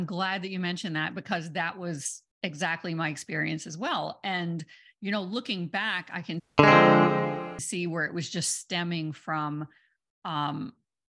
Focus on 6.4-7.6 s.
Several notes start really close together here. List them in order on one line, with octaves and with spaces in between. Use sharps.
D3 G#3 C4 F3